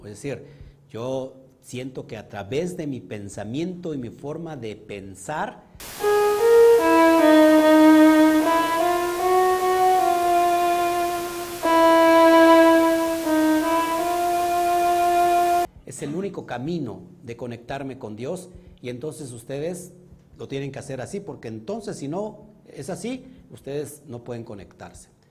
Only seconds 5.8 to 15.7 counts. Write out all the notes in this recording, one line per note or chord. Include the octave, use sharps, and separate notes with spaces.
G#4
A#4
E4
D#4
D#4
E4
F4
F#4
F#4
F4
E4
D#4
E4
F4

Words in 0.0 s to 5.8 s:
Es decir, yo siento que a través de mi pensamiento y mi forma de pensar